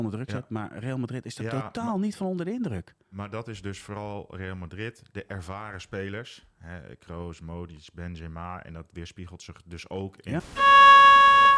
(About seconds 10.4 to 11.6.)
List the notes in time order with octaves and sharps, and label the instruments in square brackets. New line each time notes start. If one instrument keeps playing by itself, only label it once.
[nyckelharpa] C#5